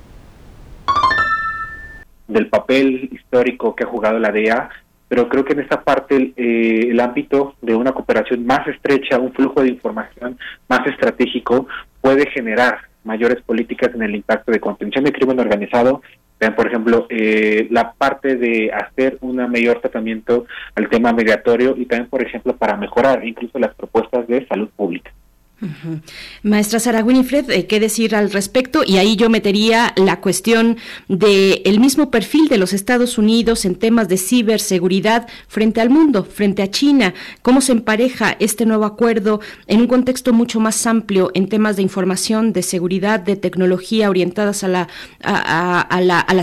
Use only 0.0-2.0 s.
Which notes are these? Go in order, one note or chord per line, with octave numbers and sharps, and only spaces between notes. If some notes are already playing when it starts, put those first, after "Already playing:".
C#6
D6
C6
A6
E6